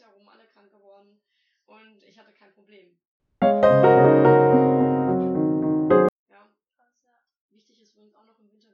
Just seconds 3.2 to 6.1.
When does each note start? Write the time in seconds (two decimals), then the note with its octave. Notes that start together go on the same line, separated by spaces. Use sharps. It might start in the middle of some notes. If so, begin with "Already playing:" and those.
3.42 G#3 C#5 F5
3.63 C5 D#5
3.70 C#3
3.83 F#4 A#4
3.97 C#3
4.04 D#4 F#4
4.24 C#3 F#4 A#4
4.53 C4
4.80 C4
5.08 F#3
5.35 D#3
5.62 D#3
5.90 F#3 G#4 C5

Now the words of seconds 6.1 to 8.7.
Ja. Krass, ja. Wichtig ist übrigens auch noch im Winter